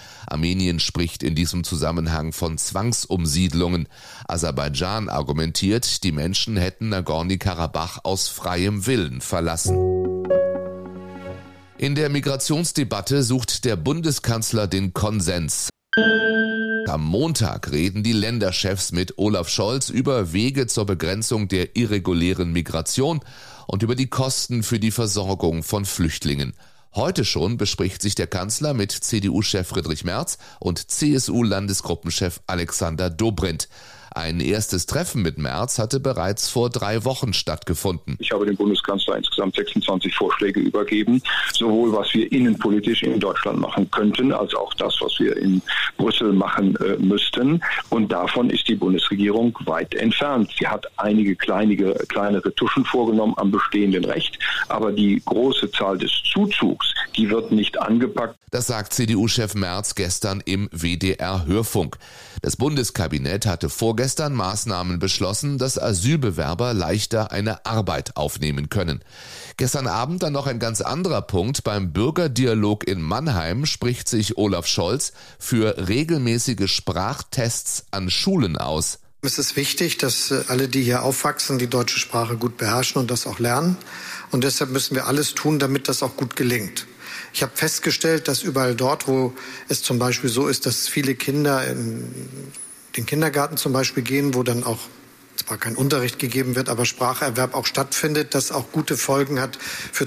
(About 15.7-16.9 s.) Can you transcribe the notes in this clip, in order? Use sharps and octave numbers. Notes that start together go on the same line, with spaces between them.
A3 G6